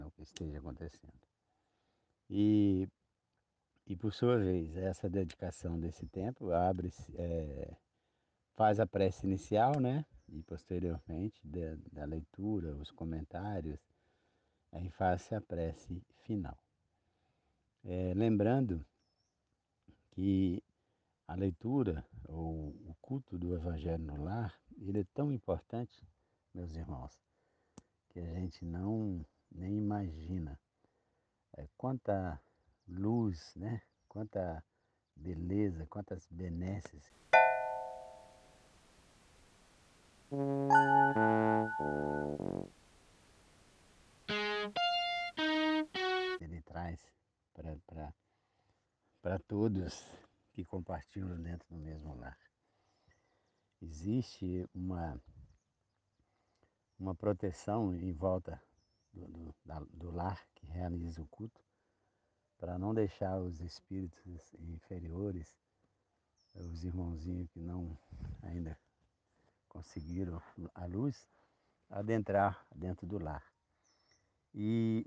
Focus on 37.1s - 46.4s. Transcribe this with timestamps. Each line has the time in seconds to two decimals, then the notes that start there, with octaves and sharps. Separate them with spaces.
37.33 C5 D#5 E5 F#5 A5
40.32 C#3
40.70 G#5 A5 F#6
41.15 A2
41.80 D2
42.39 F#1
44.29 G#3
44.77 F5
45.39 D#4
45.96 F#4